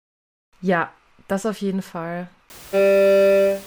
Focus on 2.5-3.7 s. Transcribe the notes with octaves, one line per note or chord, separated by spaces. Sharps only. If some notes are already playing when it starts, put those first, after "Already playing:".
G3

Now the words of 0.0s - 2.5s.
Ja, das auf jeden Fall.